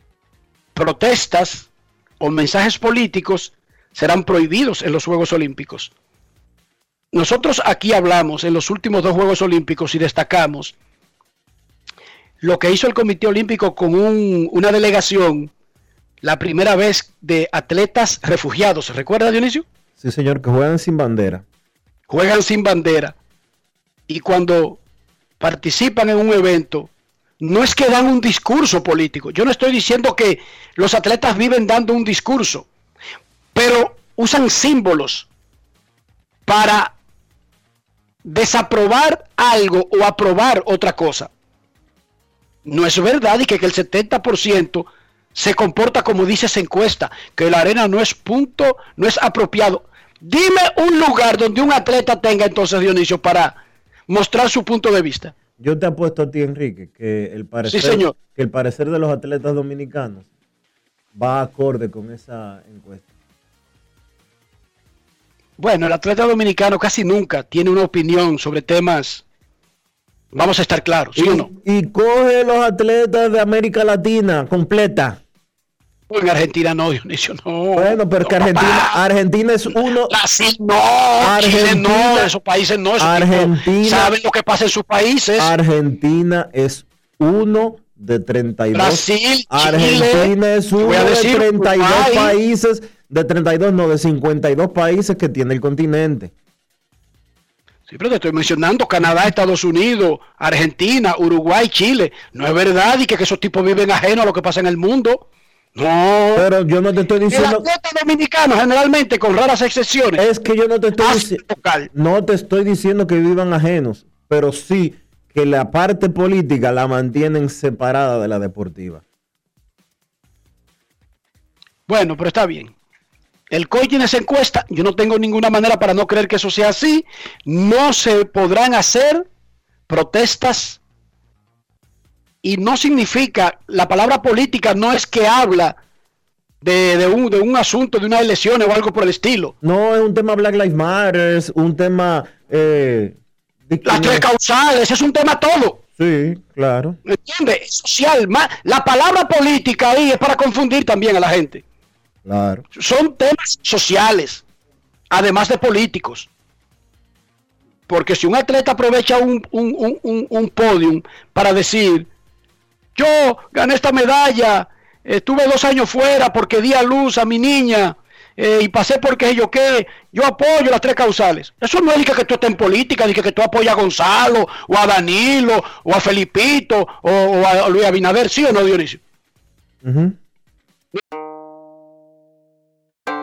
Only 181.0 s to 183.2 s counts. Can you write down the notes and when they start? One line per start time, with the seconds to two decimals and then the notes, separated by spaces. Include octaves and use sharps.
181.12 D#3
183.07 D3 G4 C5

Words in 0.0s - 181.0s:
protestas o mensajes políticos serán prohibidos en los Juegos Olímpicos. Nosotros aquí hablamos en los últimos dos Juegos Olímpicos y destacamos lo que hizo el Comité Olímpico con un- una delegación la primera vez de atletas refugiados. ¿Recuerda, Dionisio? Sí, señor, que juegan sin bandera. Juegan sin bandera. Y cuando participan en un evento, no es que dan un discurso político. Yo no estoy diciendo que los atletas viven dando un discurso, pero usan símbolos para desaprobar algo o aprobar otra cosa. No es verdad y que, que el 70% se comporta como dice esa encuesta, que la arena no es punto, no es apropiado. Dime un lugar donde un atleta tenga entonces Dionisio para mostrar su punto de vista. Yo te apuesto a ti, Enrique, que el parecer, señor. que el parecer de los atletas dominicanos va acorde con esa encuesta. Bueno, el atleta dominicano casi nunca tiene una opinión sobre temas. Vamos a estar claros, ¿sí o no? Y coge los atletas de América Latina completa. En Argentina no, Dionisio, no. Bueno, pero No, que Argentina, papá. Argentina es uno. Brasil no, Chile no, Argentina- esos países no, esos Argentina- saben lo que pasa en sus países. Argentina es uno de 32. Brasil, Argentina Chile, es uno a de decir 32 Uruguay. países, de 32, no, de 52 países que tiene el continente. Sí, pero te estoy mencionando Canadá, Estados Unidos, Argentina, Uruguay, Chile. No es verdad y que, que esos tipos viven ajenos a lo que pasa en el mundo. No. Pero yo no te estoy El diciendo. atleta dominicano, generalmente, con raras excepciones, Es que yo no te estoy diciendo. No te estoy diciendo que vivan ajenos, pero sí que la parte política la mantienen separada de la deportiva. Bueno, pero está bien. El COI tiene esa encuesta. Yo no tengo ninguna manera para no creer que eso sea así. No se podrán hacer protestas. Y no significa, la palabra política no es que habla de, de un, de un asunto, de unas elecciones o algo por el estilo. No es un tema Black Lives Matter, es un tema. eh, Las tres causales, es un tema todo. Sí, claro. ¿Me entiendes? Es social. ma- La palabra política ahí es para confundir también a la gente. Claro. son temas sociales, además de políticos. Porque si un atleta aprovecha un, un, un, un, podium para decir, yo gané esta medalla, estuve dos años fuera porque di a luz a mi niña eh, y pasé porque yo qué, yo apoyo las tres causales. Eso no es que, que tú estés en política, ni que, tú apoyas a Gonzalo, o a Danilo, o a Felipito, o, o a Luis Abinader, ¿sí o no, Dionisio? No